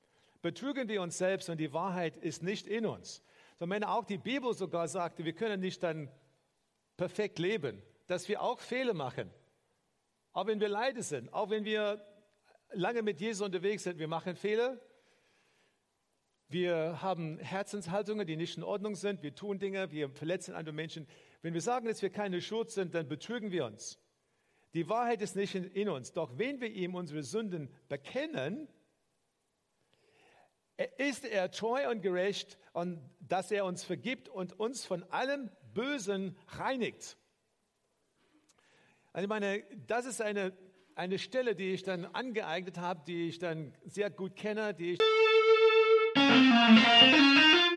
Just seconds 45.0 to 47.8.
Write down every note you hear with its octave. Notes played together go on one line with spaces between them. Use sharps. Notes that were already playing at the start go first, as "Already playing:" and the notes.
Already playing: A4
C#4
A#3
C4
A#3
A3
C4
A#3
C4
D#4
C#4
D#4
F4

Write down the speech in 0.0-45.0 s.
betrügen wir uns selbst und die Wahrheit ist nicht in uns. So, wenn auch die Bibel sogar sagte, wir können nicht dann perfekt leben, dass wir auch Fehler machen. Auch wenn wir leide sind, auch wenn wir lange mit Jesus unterwegs sind, wir machen Fehler. Wir haben Herzenshaltungen, die nicht in Ordnung sind. Wir tun Dinge, wir verletzen andere Menschen. Wenn wir sagen, dass wir keine Schuld sind, dann betrügen wir uns. Die Wahrheit ist nicht in, uns. Doch wenn wir ihm unsere Sünden bekennen, ist er treu und gerecht und dass er uns vergibt und uns von allem Bösen reinigt. Also ich meine, das ist eine, eine Stelle, die ich dann angeeignet habe, die ich dann sehr gut kenne, die ich